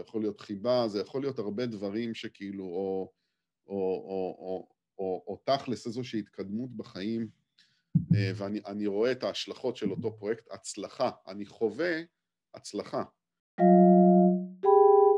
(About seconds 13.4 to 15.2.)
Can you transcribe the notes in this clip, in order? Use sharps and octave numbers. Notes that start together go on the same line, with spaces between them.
F#3 G3 F4 D#5 F5
G4 G#4 G5 B5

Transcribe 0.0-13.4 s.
יכול להיות חיבה, זה יכול להיות הרבה דברים שכאילו, או, או, או, או, או, או תכלס איזושהי התקדמות בחיים, אה, ואני רואה את ההשלכות של אותו פרויקט הצלחה, אני חווה הצלחה.